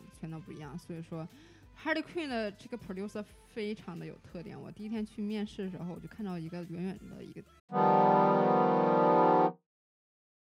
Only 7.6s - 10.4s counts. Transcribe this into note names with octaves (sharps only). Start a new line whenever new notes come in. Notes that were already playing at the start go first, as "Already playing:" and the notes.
D#3 F3 G3 B3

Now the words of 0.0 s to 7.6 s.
全都不一样。所以说，Harley Quinn 的这个 producer 非常的有特点。我第一天去面试的时候，我就看到一个远远的一个